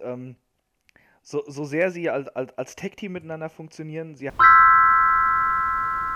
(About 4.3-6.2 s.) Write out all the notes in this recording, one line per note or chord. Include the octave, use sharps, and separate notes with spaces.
C6 E6 F6 G6 G#6 B6